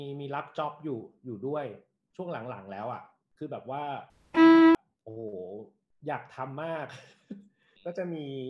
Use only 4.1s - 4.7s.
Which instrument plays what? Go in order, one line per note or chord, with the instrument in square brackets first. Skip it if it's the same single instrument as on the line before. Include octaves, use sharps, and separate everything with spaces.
[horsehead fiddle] E4